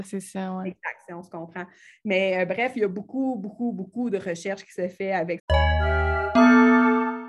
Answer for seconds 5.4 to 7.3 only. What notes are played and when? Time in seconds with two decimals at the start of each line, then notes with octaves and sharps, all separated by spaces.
5.50 D#2 C#5 D#5 G#5 B5
5.80 G4 E5 F6
6.35 B3 A4 A#5 D6 D#6 F6 G6